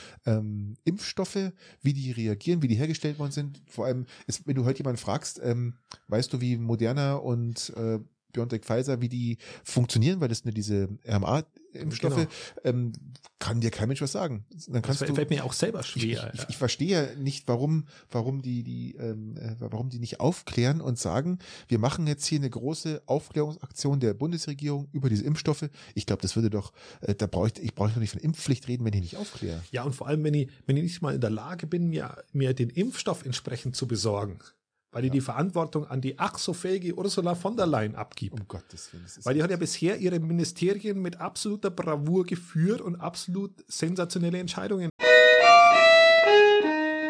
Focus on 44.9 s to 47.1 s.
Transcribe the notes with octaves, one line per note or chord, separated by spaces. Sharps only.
B4 D#5
F5 D6
E5
G#4
D#4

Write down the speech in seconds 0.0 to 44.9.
ähm, Impfstoffe, wie die reagieren, wie die hergestellt worden sind. Vor allem, ist, wenn du heute jemanden fragst, ähm, weißt du, wie Moderna und äh, BioNTech Pfizer, wie die funktionieren, weil das sind ja diese RMA-Impfstoffe, genau. ähm, kann dir kein Mensch was sagen. Dann kannst das fällt du, mir auch selber schwer. Ich, ich, ich verstehe nicht, warum, warum die, die, ähm, äh, warum die nicht aufklären und sagen, wir machen jetzt hier eine große Aufklärungsaktion der Bundesregierung über diese Impfstoffe. Ich glaube, das würde doch, äh, da brauche ich, ich brauche doch nicht von Impfpflicht reden, wenn ich nicht aufkläre. Ja, und vor allem, wenn ich, wenn ich nicht mal in der Lage bin, mir, mir den Impfstoff entsprechend zu besorgen weil die ja. die Verantwortung an die ach so fähige Ursula von der Leyen abgibt. Um Gottes Willen. Weil die hat ja bisher ihre Ministerien mit absoluter Bravour geführt und absolut sensationelle Entscheidungen